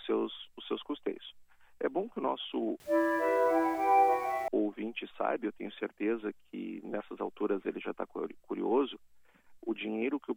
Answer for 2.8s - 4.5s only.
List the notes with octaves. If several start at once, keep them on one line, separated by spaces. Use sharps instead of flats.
E4 D5
G4 B4 E5
E4 F#5
G5
F#5
G4 B4 G5
F#4 E5
F#5
E5